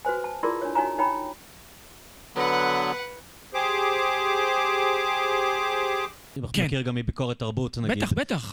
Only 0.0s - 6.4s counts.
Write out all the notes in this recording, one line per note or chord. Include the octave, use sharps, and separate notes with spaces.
F#4 B4 C5 G#5
A5
E4 F4 G#4 A#4 D5 C6
D4 C#5
D#4 F#4 C#5 G#5 A#5
D#4 C#5 G5 A#5 B5
D3 F#3 B3 B4 F#5
G4 G#4 C5 D6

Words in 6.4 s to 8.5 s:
כן. מכיר גם מביקורת תרבות, נגיד. בטח, בטח.